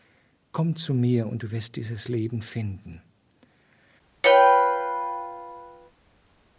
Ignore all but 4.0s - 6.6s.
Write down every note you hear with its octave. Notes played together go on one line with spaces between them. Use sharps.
F4 B4 C#5 G5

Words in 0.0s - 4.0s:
komm zu mir und du wirst dieses Leben finden.